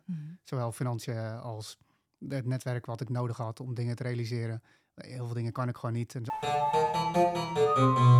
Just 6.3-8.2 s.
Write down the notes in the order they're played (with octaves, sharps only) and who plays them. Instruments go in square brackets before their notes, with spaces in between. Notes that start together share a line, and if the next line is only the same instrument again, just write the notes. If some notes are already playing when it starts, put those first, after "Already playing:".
Already playing: [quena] A5
[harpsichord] D3
D#3
E3
F3
[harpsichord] E3 [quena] A#5
[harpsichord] D3
[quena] D#6
[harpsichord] C3
[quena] C6
[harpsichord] B2